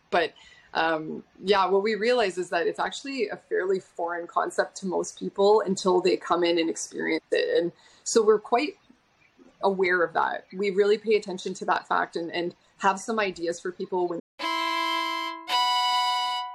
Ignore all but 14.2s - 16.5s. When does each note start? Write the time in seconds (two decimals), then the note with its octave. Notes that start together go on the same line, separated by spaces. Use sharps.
14.40 E4 C6
15.48 F#5 B5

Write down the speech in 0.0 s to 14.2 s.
but um, yeah, what we realize is that it's actually a fairly foreign concept to most people until they come in and experience it. And so we're quite aware of that. We really pay attention to that fact and, and have some ideas for people when